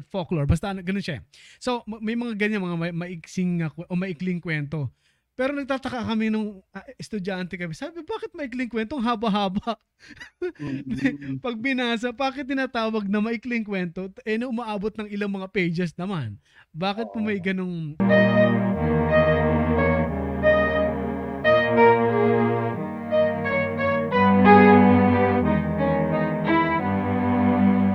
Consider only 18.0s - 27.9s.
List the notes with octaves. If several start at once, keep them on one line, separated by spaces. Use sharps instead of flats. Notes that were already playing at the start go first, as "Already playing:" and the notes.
Already playing: A#2 G3 A#3
D#5
E2 D#3 A#3
D#5
C#5
D#2 C#3 G3 A#3
D#5
A#2 A#3 D#5
A#4
G#4
G2 D#3 A#3
D#5
C#5
C#5
G2 G3 B3 B4
G#4
G4
E2 D#3 G#3 D#4
C#4
D#4
E4
G2 G3 B3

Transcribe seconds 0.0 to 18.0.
folklore, basta ano, ganun siya. So, ma- may mga ganyan, mga ma- maiksing o maikling kwento. Pero nagtataka kami nung ah, estudyante kami. Sabi, bakit maikling kwento? Ang haba-haba. Mm, Pag binasa, bakit tinatawag na maikling kwento? Eh, na umaabot ng ilang mga pages naman. Bakit po may ganong